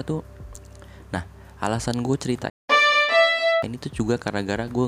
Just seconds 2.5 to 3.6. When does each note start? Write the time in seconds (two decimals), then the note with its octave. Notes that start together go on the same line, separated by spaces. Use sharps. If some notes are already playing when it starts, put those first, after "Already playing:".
2.70 D5
3.12 E5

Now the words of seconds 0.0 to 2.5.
tuh nah alasan gue cerita